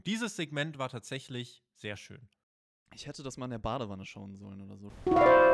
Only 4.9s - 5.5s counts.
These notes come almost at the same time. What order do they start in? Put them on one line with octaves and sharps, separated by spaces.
F#4 E4 F5 D5 C5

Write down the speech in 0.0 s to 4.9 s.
Dieses Segment war tatsächlich sehr schön. Ich hätte das mal in der Badewanne schauen sollen oder so.